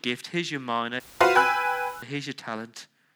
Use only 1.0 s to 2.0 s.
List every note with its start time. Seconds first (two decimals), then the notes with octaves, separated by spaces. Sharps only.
1.21 F4 F#4 B4 C5 F5
1.35 B4 G5 G#5 B5 E6 F#6